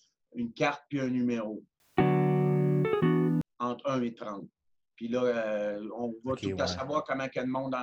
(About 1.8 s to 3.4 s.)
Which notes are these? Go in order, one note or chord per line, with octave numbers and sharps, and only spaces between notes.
D3 F#3 B3 D4 F#4
A4
G#4
E3 B3 D4 F#4